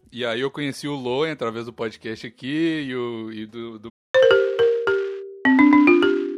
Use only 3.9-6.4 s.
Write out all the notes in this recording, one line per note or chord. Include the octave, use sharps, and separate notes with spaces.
C5
A#4
G4
A#4
G4
C4
D4
D4
F4
G4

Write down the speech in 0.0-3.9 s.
E aí eu conheci o Loen através do podcast aqui e, o, e do, do